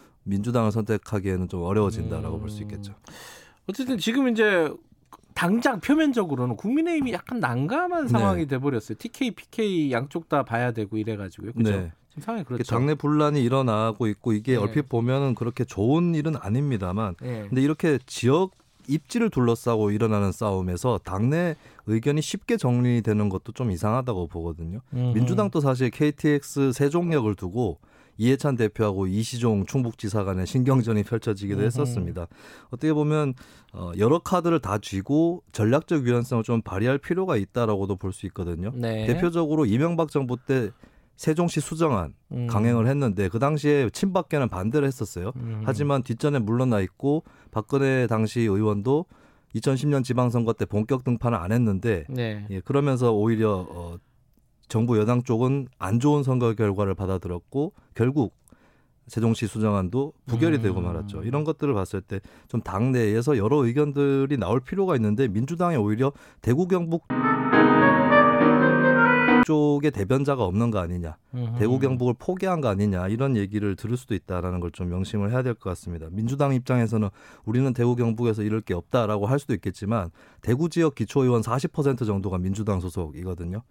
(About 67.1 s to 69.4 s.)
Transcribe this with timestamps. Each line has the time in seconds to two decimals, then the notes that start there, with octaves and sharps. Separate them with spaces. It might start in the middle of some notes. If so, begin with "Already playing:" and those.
Already playing: C3 D#3 G#3 B3 D#4
67.23 A4
67.52 C3 D#3 G#3 B3 D#4 G#4
67.81 C#5
68.11 D5
68.40 D#3 F#3 B3
68.62 C5
68.84 C5
68.97 A#4
69.06 B4
69.28 D#3 B3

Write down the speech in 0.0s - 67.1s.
민주당을 선택하기에는 좀 어려워진다라고 볼수 있겠죠. 어쨌든 지금 이제 당장 표면적으로는 국민의힘이 약간 난감한 상황이 돼버렸어요. TK, PK 양쪽 다 봐야 되고 이래가지고요. 그죠? 네. 지금 상황이 그렇죠. 당내 분란이 일어나고 있고 이게 네. 얼핏 보면은 그렇게 좋은 일은 아닙니다만 예. 근데 이렇게 지역 입지를 둘러싸고 일어나는 싸움에서 당내 의견이 쉽게 정리되는 것도 좀 이상하다고 보거든요. 음흠. 민주당도 사실 KTX 세종역을 두고 이해찬 대표하고 이시종 충북지사 간의 신경전이 펼쳐지기도. 했었습니다. 어떻게 보면 어, 여러 카드를 다 쥐고 전략적 유연성을 좀 발휘할 필요가 있다라고도 볼 수 있거든요. 네. 대표적으로 이명박 정부 때 세종시 수정안 음. 강행을 했는데 그 당시에 친박계는 반대를 했었어요. 음. 하지만 뒷전에 물러나 있고 박근혜 당시 의원도 2010년 지방선거 때 본격 등판을 안 했는데 네. 예, 그러면서 오히려 어, 정부 여당 쪽은 안 좋은 선거 결과를 받아들였고 결국 세종시 수정안도 부결이 음. 되고 말았죠. 이런 것들을 봤을 때 좀 당내에서 여러 의견들이 나올 필요가 있는데 민주당이 오히려 대구 경북